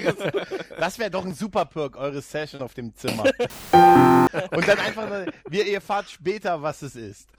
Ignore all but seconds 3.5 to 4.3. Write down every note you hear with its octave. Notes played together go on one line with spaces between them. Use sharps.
F3 G5
C3